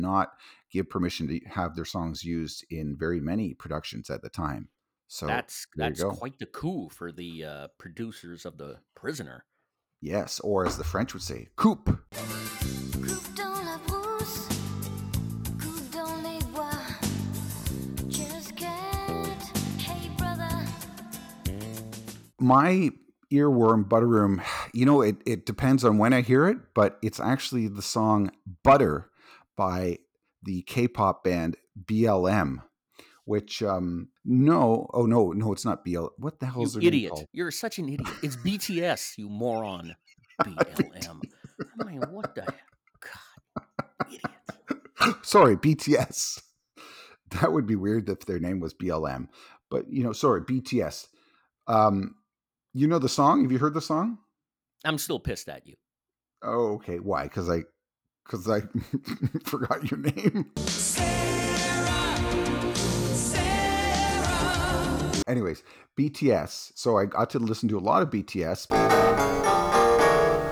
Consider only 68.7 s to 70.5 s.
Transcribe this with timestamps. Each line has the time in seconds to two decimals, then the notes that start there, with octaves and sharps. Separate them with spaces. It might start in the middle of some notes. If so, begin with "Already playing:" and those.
68.72 A1 A2 E4
68.90 C2 A2 C4 D#4 E5 F#5
69.18 C#3 F5
69.44 F3 G3 A4
69.72 F3 G3 A#3 F4
69.99 D3 E3 G#3 A#4 C#5